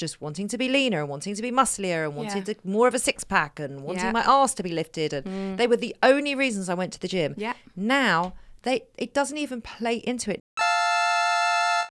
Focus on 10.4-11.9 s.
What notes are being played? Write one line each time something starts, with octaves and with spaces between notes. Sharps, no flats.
F5 A5 E6